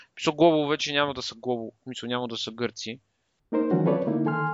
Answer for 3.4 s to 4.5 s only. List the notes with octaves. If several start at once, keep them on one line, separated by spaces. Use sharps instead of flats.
A#3 D#4 A#4 C5
D#3 E3 F#3 C#4 F4 F#4
C4 F4 A4 B4 C#5 D5
D3 A#3 D#4 E4
D#3 A4 G#5 C6 F6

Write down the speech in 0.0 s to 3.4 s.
Мисля, Глобо вече няма да са Глобо. Мисля, няма да са гърци.